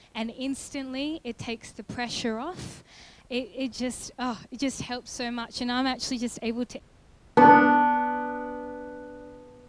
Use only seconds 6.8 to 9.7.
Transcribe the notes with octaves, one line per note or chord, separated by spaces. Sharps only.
B3 D4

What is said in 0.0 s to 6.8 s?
and instantly it takes the pressure off. It, it just oh it just helps so much and i'm actually just able to